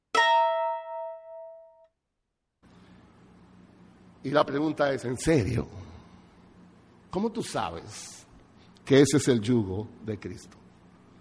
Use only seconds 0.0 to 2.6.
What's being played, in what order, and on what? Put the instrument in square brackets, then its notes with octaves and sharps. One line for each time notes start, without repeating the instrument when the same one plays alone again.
[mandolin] E5 A#5